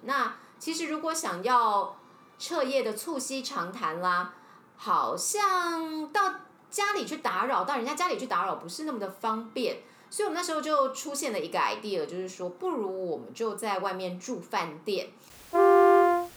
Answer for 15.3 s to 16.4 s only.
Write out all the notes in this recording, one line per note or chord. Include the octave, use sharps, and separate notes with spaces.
F4 G4